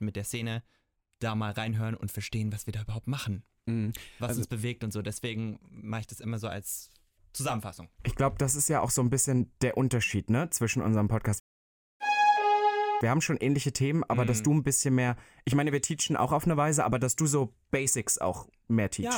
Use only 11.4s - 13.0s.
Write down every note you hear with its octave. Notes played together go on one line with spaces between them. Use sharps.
G#5
G#4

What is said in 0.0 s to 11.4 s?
mit der Szene, da mal reinhören und verstehen, was wir da überhaupt machen, Mhm. was Also- uns bewegt und so. Deswegen mache ich das immer so als Zusammenfassung. Ich glaube, das ist ja auch so ein bisschen der Unterschied ne, zwischen unserem Podcast.